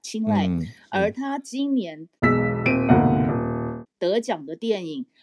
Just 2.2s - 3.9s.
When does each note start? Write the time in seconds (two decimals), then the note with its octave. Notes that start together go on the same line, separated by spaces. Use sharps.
2.22 E1 B1 G#3 E6 B6
2.65 D#1 C4 D7 D#7
2.89 F1 D2 G#2 B2 A#3 F#5
3.29 D#1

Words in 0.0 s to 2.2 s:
青睐，而他今年。